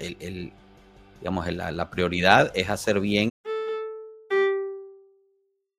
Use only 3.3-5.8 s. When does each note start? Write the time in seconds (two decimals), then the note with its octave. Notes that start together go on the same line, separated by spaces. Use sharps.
3.45 A4
4.31 G4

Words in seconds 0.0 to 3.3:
el, digamos, la, la prioridad es hacer bien